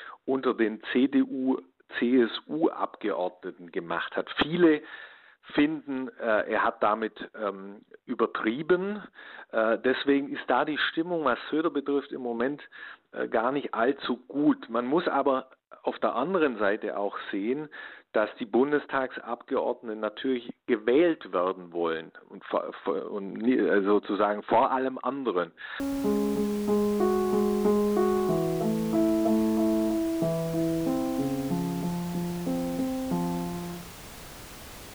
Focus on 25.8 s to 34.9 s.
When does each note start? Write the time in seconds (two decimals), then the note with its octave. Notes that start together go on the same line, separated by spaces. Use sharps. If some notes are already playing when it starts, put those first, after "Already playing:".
Already playing: C#4
26.04 G#3
26.36 G#3
26.68 G#3
27.00 F#4
27.32 G#3
27.65 G#3
27.96 F#4
28.28 E3
28.61 A3
28.93 E4
29.25 A3
29.57 E4
29.90 E4
30.22 E3
30.53 E4
30.86 C4
31.18 C#3
31.50 F3
31.82 F3
32.15 F3
32.46 C4
32.78 C4
33.11 F3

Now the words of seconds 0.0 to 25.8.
unter den CDU, CSU-Abgeordneten gemacht hat. Viele finden, äh, er hat damit ähm, übertrieben. Äh, deswegen ist da die Stimmung, was Söder betrifft, im Moment äh, gar nicht allzu gut. Man muss aber auf der anderen Seite auch sehen, dass die Bundestagsabgeordneten natürlich gewählt werden wollen und, und äh, sozusagen vor allem anderen.